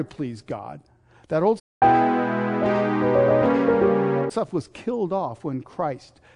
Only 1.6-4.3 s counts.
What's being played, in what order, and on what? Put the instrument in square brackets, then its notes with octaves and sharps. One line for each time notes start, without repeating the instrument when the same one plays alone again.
[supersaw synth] B2 G#3 B3 E4 [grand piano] G5
[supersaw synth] B2 G#3 D#4 G4 [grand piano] D#5
[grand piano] B4
C#5
D#5
[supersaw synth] C#3 G3 A#3 C#4 [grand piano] B4
[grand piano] A#4
G4